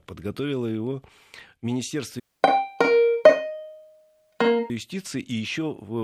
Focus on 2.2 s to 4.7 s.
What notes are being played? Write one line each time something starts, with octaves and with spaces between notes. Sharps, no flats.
G5
A#4
D#5
A#3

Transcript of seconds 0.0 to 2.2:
Подготовило его Министерство